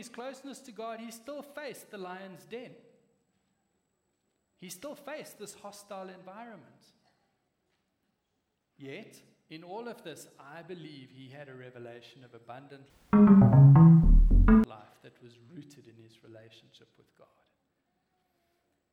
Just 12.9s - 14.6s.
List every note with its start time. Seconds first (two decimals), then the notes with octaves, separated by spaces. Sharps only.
13.13 G#3
13.27 G3
13.41 B2
13.53 C#3
13.75 E3
14.03 D1
14.31 F1
14.48 A3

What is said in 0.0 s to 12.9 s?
his closeness to God, he still faced the lion's den. He still faced this hostile environment. Yet, in all of this, I believe he had a revelation of abundant